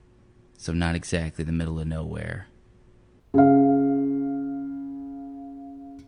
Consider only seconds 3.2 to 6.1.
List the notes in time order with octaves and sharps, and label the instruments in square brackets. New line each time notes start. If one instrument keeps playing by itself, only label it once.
[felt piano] C#3 F5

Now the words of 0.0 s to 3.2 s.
so not exactly the middle of nowhere.